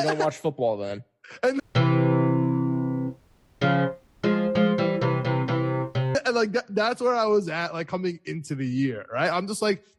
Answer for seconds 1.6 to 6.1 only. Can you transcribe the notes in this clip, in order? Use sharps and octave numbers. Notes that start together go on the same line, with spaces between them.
C3 E3
C#3 F3
F3 G#3
F3 G#3
E3 G3
C3 E3
C3 E3
C3 E3
C3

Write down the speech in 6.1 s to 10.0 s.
and like that, that's where I was at, like coming into the year, right? I'm just like